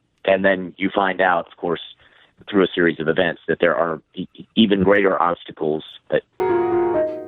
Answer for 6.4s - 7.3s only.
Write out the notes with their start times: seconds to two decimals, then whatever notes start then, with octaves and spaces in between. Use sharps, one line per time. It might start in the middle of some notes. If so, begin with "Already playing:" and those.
Already playing: F#4 G#4 A#4
6.49 F4
6.72 F4
6.94 D#4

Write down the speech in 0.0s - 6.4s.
and then you find out, of course, through a series of events, that there are even greater obstacles, that